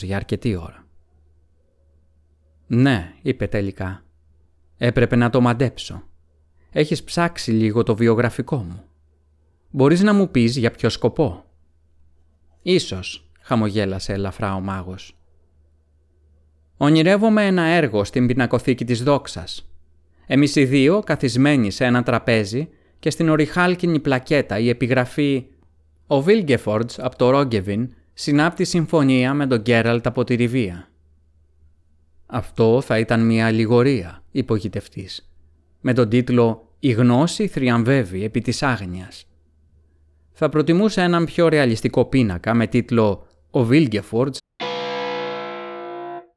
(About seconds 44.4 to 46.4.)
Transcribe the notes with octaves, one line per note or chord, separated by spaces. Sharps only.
F4 B4